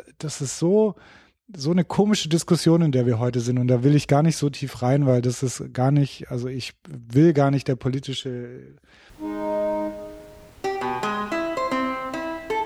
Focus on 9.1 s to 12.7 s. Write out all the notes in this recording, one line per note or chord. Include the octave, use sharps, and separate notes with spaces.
G#3 D#4
G4
B2
G#3
E4
C5
C4
E4
A4